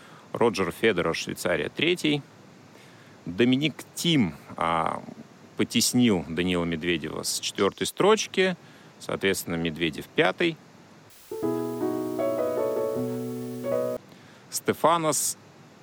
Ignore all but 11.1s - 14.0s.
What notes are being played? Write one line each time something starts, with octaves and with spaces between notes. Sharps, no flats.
A4
B2 E4 G#4
D#4 F#4
C#5 E5
B4 D#5
A4 C#5
A4 C#5
B2
C#5
B4 D#5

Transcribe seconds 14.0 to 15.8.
Стефанос